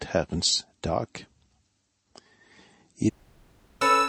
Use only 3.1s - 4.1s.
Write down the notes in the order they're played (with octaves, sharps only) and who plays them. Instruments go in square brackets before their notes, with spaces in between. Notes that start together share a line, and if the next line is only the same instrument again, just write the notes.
[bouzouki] C#4 A4 B4 [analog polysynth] E6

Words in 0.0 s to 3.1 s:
Herrens dag. I